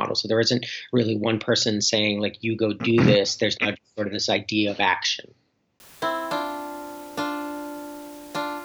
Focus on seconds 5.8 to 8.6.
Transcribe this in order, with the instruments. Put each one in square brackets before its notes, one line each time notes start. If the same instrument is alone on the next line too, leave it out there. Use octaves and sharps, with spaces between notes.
[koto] C4 E4
D4 F4
D4 F4
D4 F4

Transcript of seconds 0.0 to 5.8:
model. So there isn't really one person saying, like, you go do this. There's not sort of this idea of action.